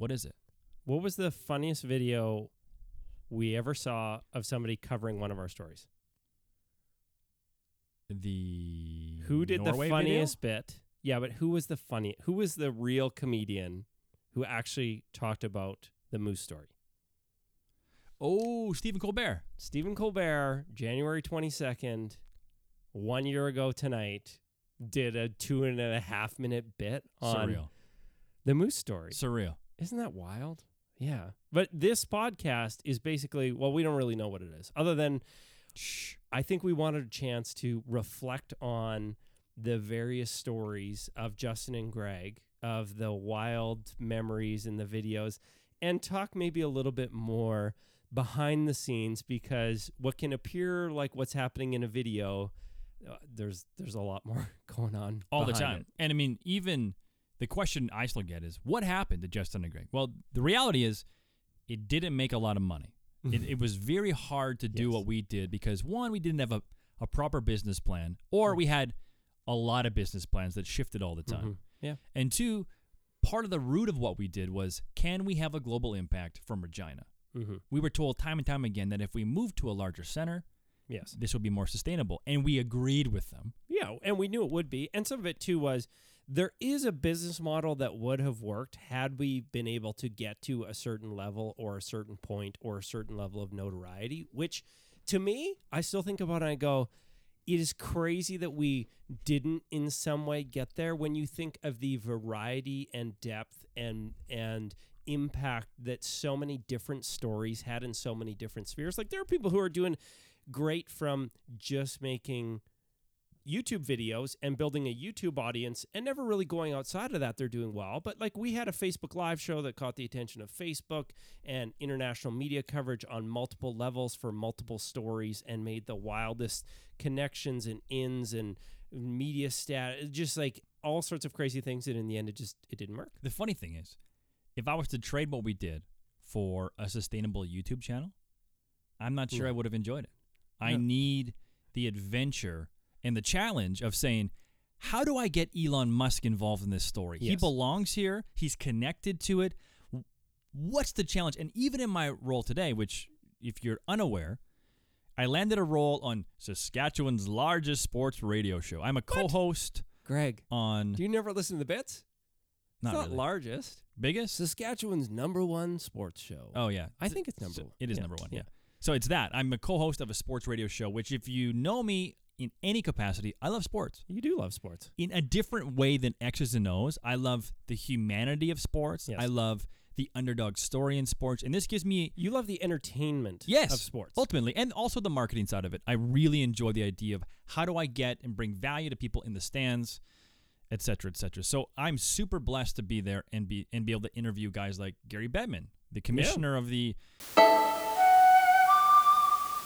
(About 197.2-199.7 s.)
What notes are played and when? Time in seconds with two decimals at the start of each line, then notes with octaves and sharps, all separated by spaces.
197.37 A4 E5
197.97 F#5
198.68 D6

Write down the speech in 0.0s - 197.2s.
What is it? What was the funniest video we ever saw of somebody covering one of our stories? The Who did Norway the video? funniest bit? Yeah, but who was the funny? Who was the real comedian who actually talked about the moose story? Oh, Stephen Colbert. Stephen Colbert, January 22nd, one year ago tonight, did a two and a half minute bit on Surreal. the moose story. Surreal. Isn't that wild? Yeah. But this podcast is basically, well, we don't really know what it is, other than Shh. I think we wanted a chance to reflect on the various stories of Justin and Greg, of the wild memories in the videos, and talk maybe a little bit more behind the scenes because what can appear like what's happening in a video, uh, there's there's a lot more going on all the time. it. And I mean, even the question I still get is, what happened to Justin and Greg? Well, the reality is, it didn't make a lot of money. Mm-hmm. it, it was very hard to do Yes. what we did because one, we didn't have a, a proper business plan, or mm-hmm. we had a lot of business plans that shifted all the time. Mm-hmm. Yeah. And two, part of the root of what we did was, can we have a global impact from Regina? Mm-hmm. We were told time and time again that if we moved to a larger center, Yes. this would be more sustainable, and we agreed with them. Yeah, and we knew it would be. And some of it too was there is a business model that would have worked had we been able to get to a certain level or a certain point or a certain level of notoriety, which to me, I still think about it and I go, it is crazy that we didn't in some way get there when you think of the variety and depth and and impact that so many different stories had in so many different spheres. Like there are people who are doing great from just making YouTube videos and building a YouTube audience and never really going outside of that they're doing well but like we had a Facebook live show that caught the attention of Facebook and international media coverage on multiple levels for multiple stories and made the wildest connections and ins and media stat just like all sorts of crazy things and in the end it just it didn't work. The funny thing is, if I was to trade what we did for a sustainable YouTube channel, I'm not sure No. I would have enjoyed it. I No. need the adventure and the challenge of saying, how do I get Elon Musk involved in this story? He belongs here, he's connected to it. What's the challenge? And even in my role today, which, if you're unaware, I landed a role on Saskatchewan's largest sports radio show. I'm a co host Greg, on. do you never listen to the bits? not not really. largest. biggest? Saskatchewan's number one sports show. Oh yeah, I think it's number So- one. It is Yeah, number one. yeah. Yeah. So it's that I'm a co-host of a sports radio show. Which, if you know me in any capacity, I love sports You do love sports. in a different way than X's and O's. I love the humanity of sports. Yes. I love the underdog story in sports, and this gives me You love the entertainment yes of sports. ultimately, and also the marketing side of it. I really enjoy the idea of how do I get and bring value to people in the stands, et cetera, et cetera. So I'm super blessed to be there and be and be able to interview guys like Gary Bettman, the commissioner of the